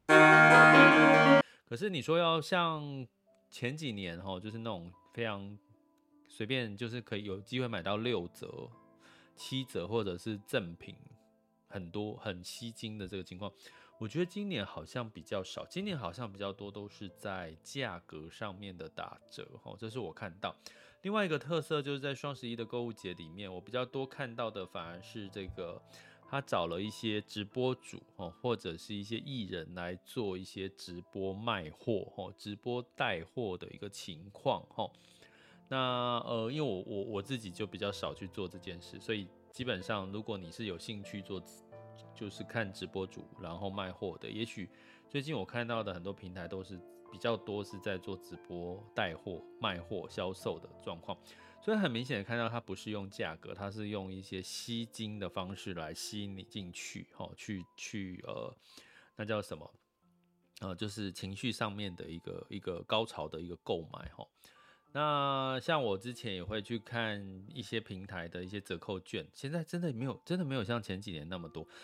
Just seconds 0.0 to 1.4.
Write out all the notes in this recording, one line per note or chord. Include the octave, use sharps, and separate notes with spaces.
D#3 D#4 F#4
A#3
D#3 G#4 B4
A#3 C#4 F4
D#3
C#4
A#3
C#4